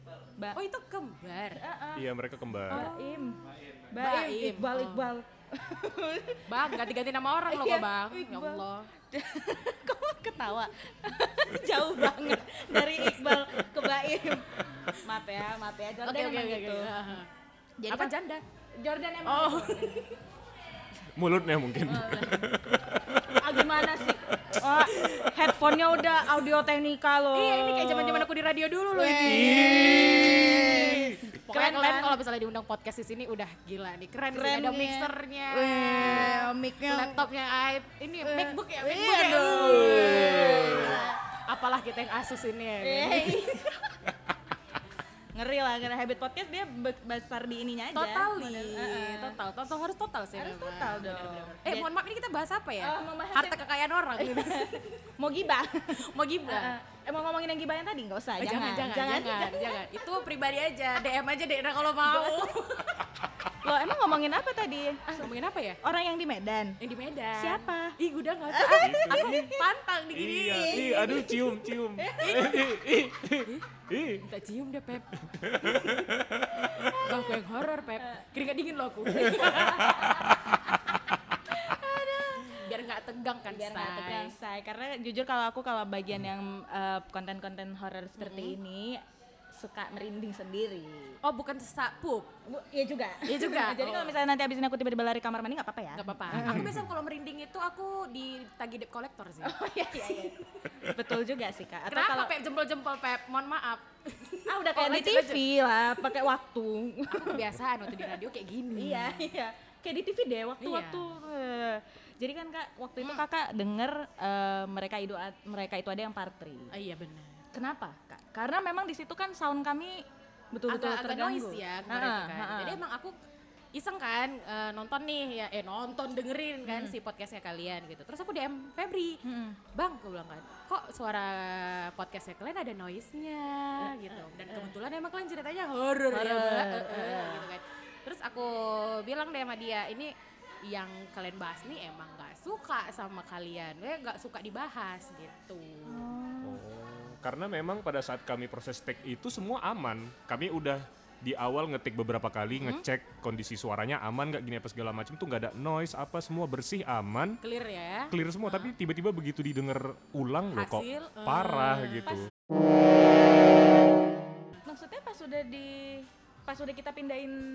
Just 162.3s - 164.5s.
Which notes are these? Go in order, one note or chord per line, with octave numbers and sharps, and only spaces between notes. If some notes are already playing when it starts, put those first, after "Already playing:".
D#3 E3 F#3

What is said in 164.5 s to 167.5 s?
maksudnya pas sudah di pas sudah kita pindahin